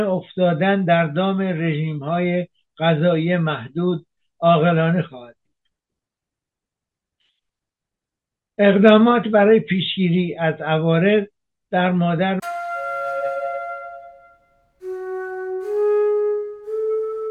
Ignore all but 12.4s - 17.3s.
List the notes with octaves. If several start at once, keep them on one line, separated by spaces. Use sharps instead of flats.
F5
C#5
F#4
G#4
A4